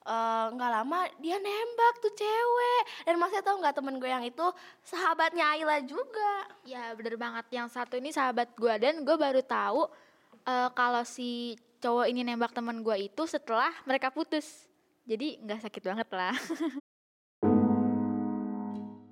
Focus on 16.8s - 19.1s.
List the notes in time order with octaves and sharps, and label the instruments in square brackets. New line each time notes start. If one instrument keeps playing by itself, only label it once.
[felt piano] G#2 A3 B3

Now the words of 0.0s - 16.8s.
nggak uh, lama dia nembak tuh cewek. Dan masih tahu nggak temen gue yang itu? Sahabatnya Ayla juga. Ya bener banget. Yang satu ini sahabat gue dan gue baru tahu uh, kalau si cowok ini nembak temen gue itu setelah mereka putus. Jadi nggak sakit banget lah.